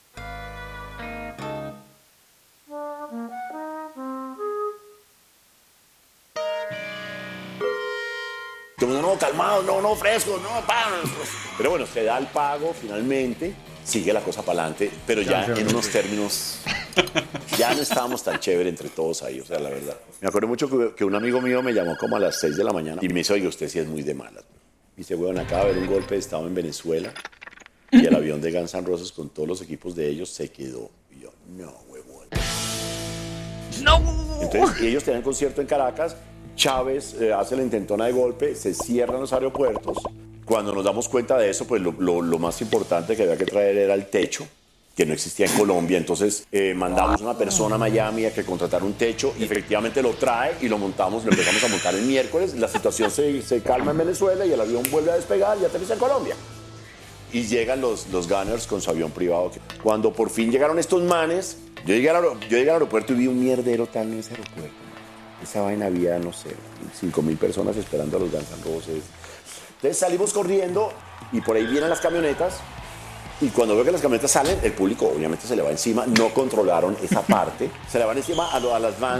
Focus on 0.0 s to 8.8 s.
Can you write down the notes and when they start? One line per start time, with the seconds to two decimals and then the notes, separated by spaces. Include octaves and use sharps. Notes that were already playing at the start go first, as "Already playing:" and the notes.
0.17 G#1 B4 D5 F5
0.99 A#3 D#4
1.38 C#2 D#4 F#4 A4
2.67 D4
3.10 A#3
3.30 F#5
3.52 D#4
3.95 C4
4.37 G#4
6.36 G#3 A#4 D#5
6.71 B1 D5
7.61 G#4 A#4 B4 C6